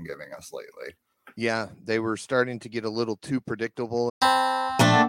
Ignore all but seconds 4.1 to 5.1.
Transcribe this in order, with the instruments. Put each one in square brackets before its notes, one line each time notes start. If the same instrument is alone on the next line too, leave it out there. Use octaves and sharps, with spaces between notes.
[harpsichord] C4 [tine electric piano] C5 A5 B5
[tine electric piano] A#2 F3 [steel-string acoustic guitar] A3 D4 A4
[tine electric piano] A#3 F#5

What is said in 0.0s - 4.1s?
giving us lately. Yeah, they were starting to get a little too predictable,